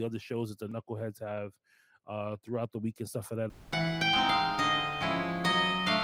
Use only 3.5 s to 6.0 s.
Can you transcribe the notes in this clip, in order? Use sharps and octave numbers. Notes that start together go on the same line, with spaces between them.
E3 F#5
G5
G#3 C4 D#4
F5
D3 D#5
F3 G#3 C#4 E4
F#3 D#5
A3 D4 F5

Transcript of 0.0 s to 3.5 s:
other shows that the knuckleheads have uh throughout the week and stuff like that.